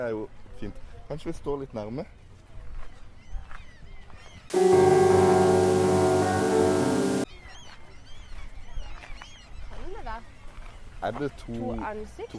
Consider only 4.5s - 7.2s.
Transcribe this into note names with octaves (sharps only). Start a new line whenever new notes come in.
F#3 G4
G1
G1 G4
F#2
F#3
G1
G1
F#2
F#3
G1 F#4
G1
F#4 A4
F#2
C3
G3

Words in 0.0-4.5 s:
er jo fint. Kanskje vi står litt nærme?